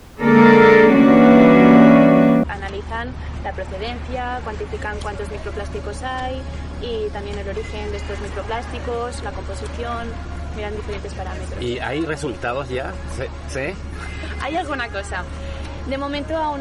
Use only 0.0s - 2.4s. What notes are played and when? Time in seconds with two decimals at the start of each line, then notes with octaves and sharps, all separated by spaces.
0.18 D3 G#3 A#3 D4 A4 A#4
0.92 E3 G3 A#3 C#4 D4 F#4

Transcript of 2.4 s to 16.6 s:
analizan la procedencia, cuantifican cuántos microplásticos hay y también el origen de estos microplásticos, la composición, miran diferentes parámetros. ¿Y hay resultados ya? ¿Sí? Hay alguna cosa. De momento aún